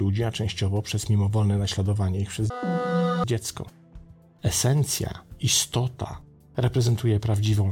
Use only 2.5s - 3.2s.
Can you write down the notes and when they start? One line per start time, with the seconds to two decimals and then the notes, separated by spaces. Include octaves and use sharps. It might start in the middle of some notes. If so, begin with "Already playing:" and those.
Already playing: B3
2.63 F3
2.74 E3
2.86 F3